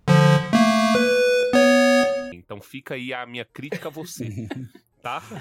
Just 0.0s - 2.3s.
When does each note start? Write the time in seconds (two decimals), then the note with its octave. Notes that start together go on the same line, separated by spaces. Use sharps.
0.08 D3 F3
0.53 A3 A#3
0.95 B4
1.53 B3 C#5